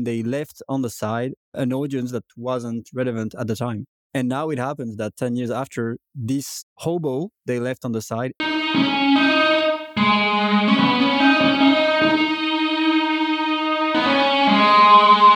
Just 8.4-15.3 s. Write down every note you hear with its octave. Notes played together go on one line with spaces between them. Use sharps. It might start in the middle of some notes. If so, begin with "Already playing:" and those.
Already playing: D#4
C#4
D#4
G#3
C#4
B3
C#4
D#4
C#4
D#4
D#4
B3
C#4
G#3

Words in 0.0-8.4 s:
they left on the side an audience that wasn't relevant at the time. And now it happens that 10 years after, this hobo they left on the side